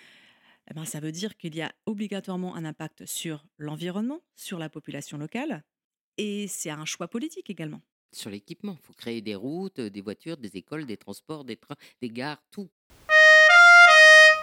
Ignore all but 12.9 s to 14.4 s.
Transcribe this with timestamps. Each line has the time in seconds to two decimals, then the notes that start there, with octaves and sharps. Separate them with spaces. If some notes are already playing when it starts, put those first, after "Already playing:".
13.11 D#5
13.49 F5
13.87 D#5